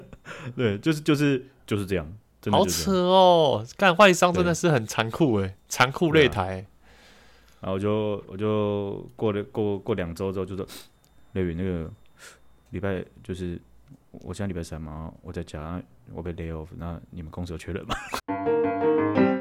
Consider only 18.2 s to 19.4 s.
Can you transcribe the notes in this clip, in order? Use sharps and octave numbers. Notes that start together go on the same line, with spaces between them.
G2
D#3 A#3
G2
D#3 A#3
G#2
G3 C4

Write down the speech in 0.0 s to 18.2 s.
对，就是就是就是这样。真的好扯哦，干外商真的是很残酷哎，残酷擂台、欸。然后我就我就过了过过两周之后就说，雷雨那个礼拜就是。我现在礼拜三嘛，我在家，我被 lay off。那你们公司有缺人吗？